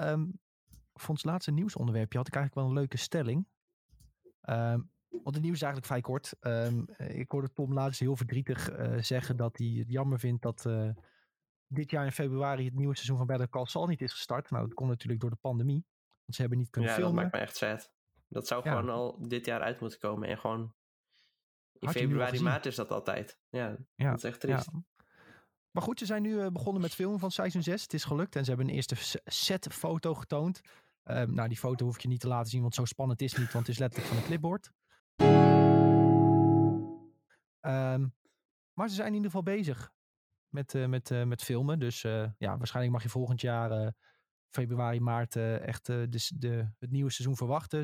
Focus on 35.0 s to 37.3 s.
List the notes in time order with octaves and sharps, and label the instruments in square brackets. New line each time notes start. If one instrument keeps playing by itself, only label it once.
[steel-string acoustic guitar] A2 D3 F#3 C#4 E4 G#4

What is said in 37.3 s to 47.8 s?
Ehm, maar ze zijn in ieder geval bezig met, eh, met, eh, met filmen. Dus ja, waarschijnlijk mag je volgend jaar, februari, maart, eh, echt eh, de, de, het nieuwe seizoen verwachten.